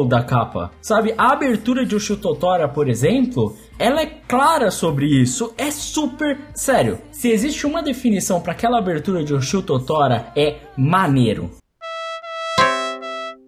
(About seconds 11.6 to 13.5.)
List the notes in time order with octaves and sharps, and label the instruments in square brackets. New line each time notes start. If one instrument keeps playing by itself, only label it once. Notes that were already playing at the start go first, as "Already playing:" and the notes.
[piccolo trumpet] E5
E5
[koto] C4 G4 C#5
[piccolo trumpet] E5